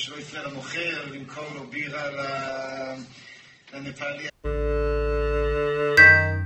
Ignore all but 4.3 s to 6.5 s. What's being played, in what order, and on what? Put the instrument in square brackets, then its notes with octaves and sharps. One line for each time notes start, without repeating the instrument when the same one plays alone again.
[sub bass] A1 [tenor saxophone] D3
[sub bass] F#2 [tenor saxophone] D#3 [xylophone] G6 B6 E7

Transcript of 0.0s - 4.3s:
שלא הפריע למוכר למכור לו בירה לנפאלי